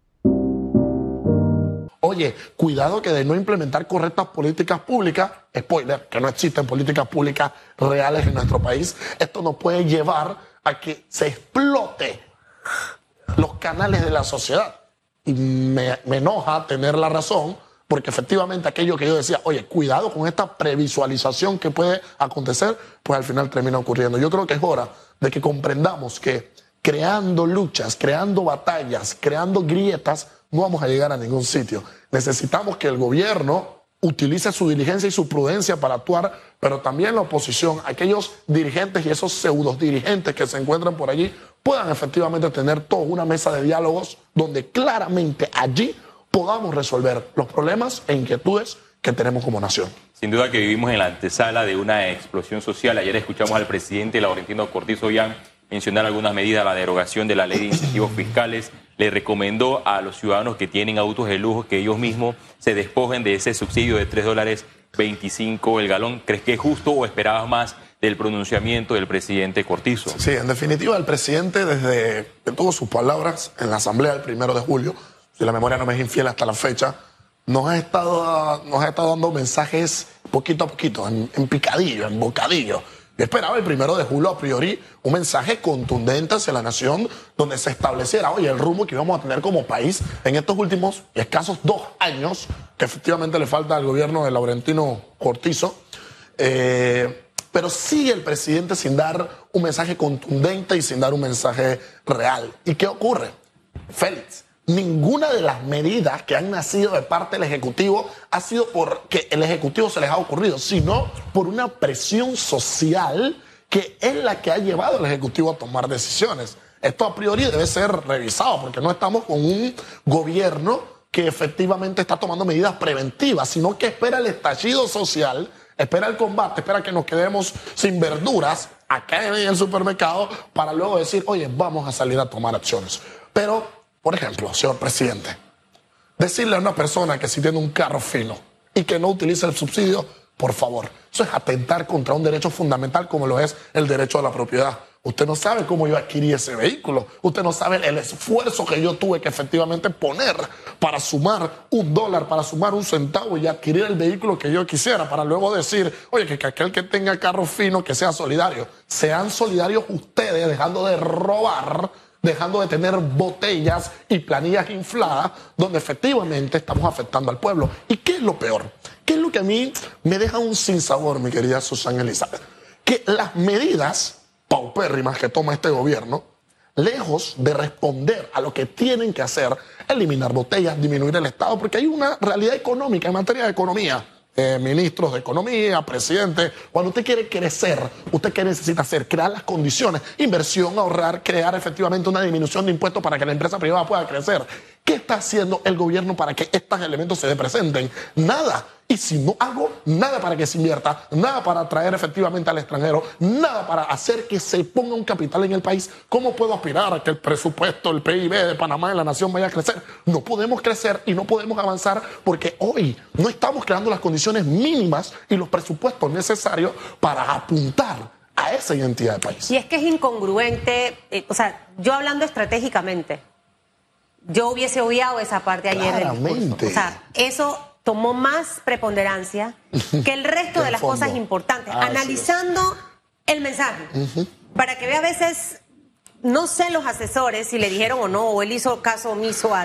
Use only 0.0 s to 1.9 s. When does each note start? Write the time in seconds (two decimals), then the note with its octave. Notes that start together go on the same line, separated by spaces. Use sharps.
0.25 C2 C3 G3
0.74 C2 C3 G3
1.24 G2 D#3 A#3